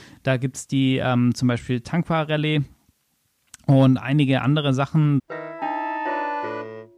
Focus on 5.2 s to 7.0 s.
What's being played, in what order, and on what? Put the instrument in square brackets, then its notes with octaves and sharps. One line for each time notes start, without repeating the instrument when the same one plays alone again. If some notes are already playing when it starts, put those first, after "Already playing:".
[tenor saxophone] D#3 [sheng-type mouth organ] E4 [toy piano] B4 E5
[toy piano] D4 [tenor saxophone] D#4 [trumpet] A5
[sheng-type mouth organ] D4 B4 [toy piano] F4 C#5 E5
[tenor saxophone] A2 [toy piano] F4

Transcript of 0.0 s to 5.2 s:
Da gibt es die ähm, zum Beispiel Tankwa Rallye, und einige andere Sachen.